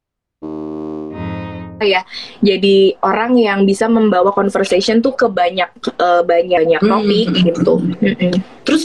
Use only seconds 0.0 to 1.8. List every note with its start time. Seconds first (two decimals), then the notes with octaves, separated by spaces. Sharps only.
0.42 D#2
1.11 F2 G#2 D#4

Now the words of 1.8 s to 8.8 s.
ya? Jadi orang yang bisa membawa conversation tuh ke banyak eh, banyak banyak Hmm. topik gitu. Mm-mm. Terus